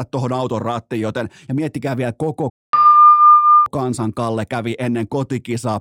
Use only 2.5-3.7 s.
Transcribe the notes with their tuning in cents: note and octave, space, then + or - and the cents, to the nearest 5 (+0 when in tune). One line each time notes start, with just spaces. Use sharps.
D6 +40